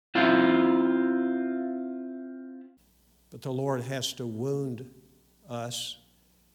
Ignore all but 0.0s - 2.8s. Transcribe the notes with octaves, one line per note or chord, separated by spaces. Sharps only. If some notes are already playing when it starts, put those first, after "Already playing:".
C4 E4 F4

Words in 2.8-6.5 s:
But the Lord has to wound us